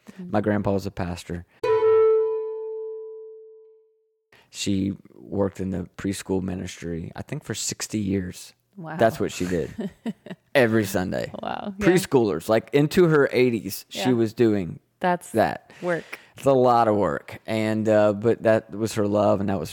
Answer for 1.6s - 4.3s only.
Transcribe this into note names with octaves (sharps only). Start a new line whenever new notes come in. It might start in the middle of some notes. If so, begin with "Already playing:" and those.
A4 B4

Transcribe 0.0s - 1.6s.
My grandpa was a pastor.